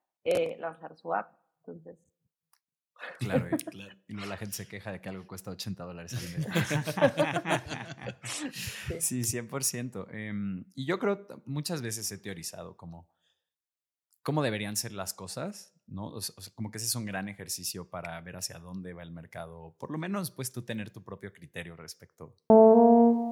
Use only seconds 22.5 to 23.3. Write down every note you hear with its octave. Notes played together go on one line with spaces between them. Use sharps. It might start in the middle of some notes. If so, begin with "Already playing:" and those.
Already playing: A3
A#3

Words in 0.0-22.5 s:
eh, lanzar su app. Entonces, Claro, y, claro. y no la gente se queja de que algo cuesta 80 dólares al mes. sí, 100%. Eh, y yo creo muchas veces he teorizado como cómo deberían ser las cosas, ¿no? O sea, como que ese es un gran ejercicio para ver hacia dónde va el mercado, por lo menos pues tú tener tu propio criterio respecto